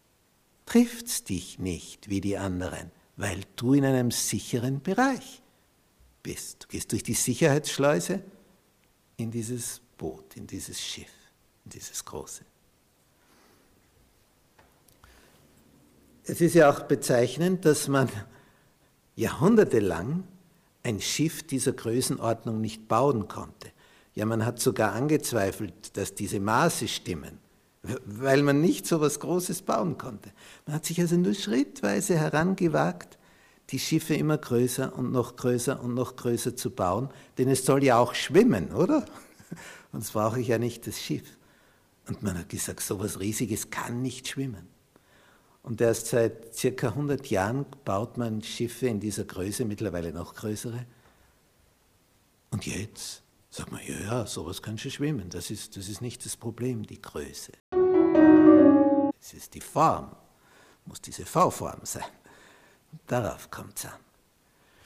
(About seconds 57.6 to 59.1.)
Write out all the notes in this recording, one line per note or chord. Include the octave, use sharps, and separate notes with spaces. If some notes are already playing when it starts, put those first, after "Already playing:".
F#4
E4
D#4
F#4
F#4
D4
C#4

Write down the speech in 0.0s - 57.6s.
trifft es dich nicht wie die anderen, weil du in einem sicheren Bereich bist. Du gehst durch die Sicherheitsschleuse in dieses Boot, in dieses Schiff, in dieses große. Es ist ja auch bezeichnend, dass man jahrhundertelang ein Schiff dieser Größenordnung nicht bauen konnte. Ja, man hat sogar angezweifelt, dass diese Maße stimmen, weil man nicht so etwas Großes bauen konnte. Man hat sich also nur schrittweise herangewagt, die Schiffe immer größer und noch größer und noch größer zu bauen, denn es soll ja auch schwimmen, oder? Sonst brauche ich ja nicht das Schiff. Und man hat gesagt, so etwas Riesiges kann nicht schwimmen. Und erst seit circa 100 Jahren baut man Schiffe in dieser Größe, mittlerweile noch größere. Und jetzt sagt man, ja, ja, sowas kann schon schwimmen. Das ist, das ist nicht das Problem, die Größe.